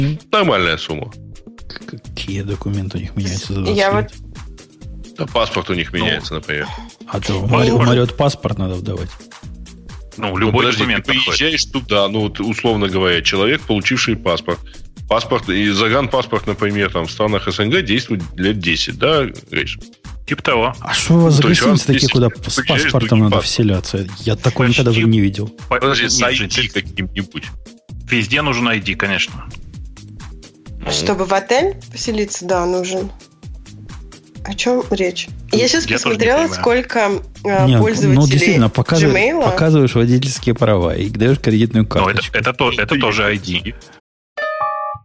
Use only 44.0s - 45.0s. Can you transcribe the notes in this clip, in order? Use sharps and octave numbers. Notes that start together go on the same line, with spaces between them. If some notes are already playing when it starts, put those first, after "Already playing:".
D5 D#5
G#5 C#6 D6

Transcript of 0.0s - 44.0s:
Нормальная сумма. Какие документы у них меняются за 20 Я лет? вот да, паспорт у них меняется, ну, например. А что, в Мариот паспорт надо вдавать? Ну, любой ну, подожди, документ ты приезжаешь туда, ну, условно говоря, человек, получивший паспорт. Паспорт, и загранпаспорт, например, там, в странах СНГ действует лет 10, да, Гриш? Типа того. А что у вас за гостиницы такие, куда с паспортом надо паспорт. вселяться? Я такой Значит, никогда тип... не видел. Подожди, зайди каким-нибудь. Везде нужен ID, конечно. Чтобы в отель поселиться, да, нужен. О чем речь? Я сейчас Я посмотрела, сколько э, Нет, пользователей ну, действительно, показываешь, Gmail. показываешь водительские права и даешь кредитную карточку. Но это, это, то, это тоже ID.